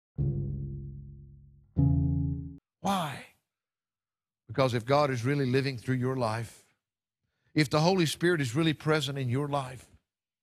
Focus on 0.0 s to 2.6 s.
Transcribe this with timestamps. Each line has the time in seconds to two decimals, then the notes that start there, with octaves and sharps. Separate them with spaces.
0.18 G1 C#2
1.76 E1 E2 C#3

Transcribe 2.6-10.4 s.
Why? Because if God is really living through your life, if the Holy Spirit is really present in your life,